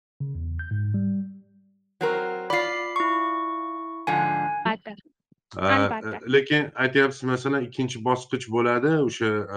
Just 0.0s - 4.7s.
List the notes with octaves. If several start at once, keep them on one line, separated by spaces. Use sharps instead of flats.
C#3
E2
G6
G#2
G3
F#3 C4 A#4
F4 D5 B5 C7
E4 C#6
G#2 D3 F3 G#5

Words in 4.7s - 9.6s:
Albatta. Albatta. lekin aytyapsiz masalan ikkinchi bosqich bo'ladi o'sha